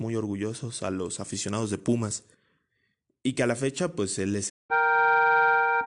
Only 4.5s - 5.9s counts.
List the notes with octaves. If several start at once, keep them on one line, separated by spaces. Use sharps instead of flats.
A#4 G5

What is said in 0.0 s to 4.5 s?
muy orgullosos a los aficionados de Pumas. Y que a la fecha, pues él es